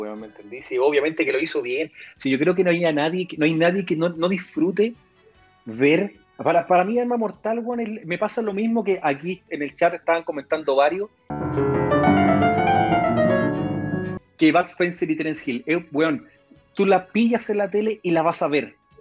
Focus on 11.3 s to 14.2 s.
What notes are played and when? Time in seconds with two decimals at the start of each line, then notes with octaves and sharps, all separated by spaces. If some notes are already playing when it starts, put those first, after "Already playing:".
Already playing: D2
11.41 F1
11.57 C#3
11.74 F2
11.91 D3 D5
12.03 G2 F#5
12.17 F5
12.25 G#1 E5
12.41 A3 F5
12.58 F3 F#5
12.67 G5
12.75 A1 F#5
12.91 B1 F5
13.04 A#2 E5
13.17 D#5
13.25 F#3 C#5
13.41 D3
13.58 G#1
13.75 G#1
13.92 F#3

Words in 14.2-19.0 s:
que Bud Spencer y Terence Hill. Eh, weón, tú la pillas en la tele y la vas a ver.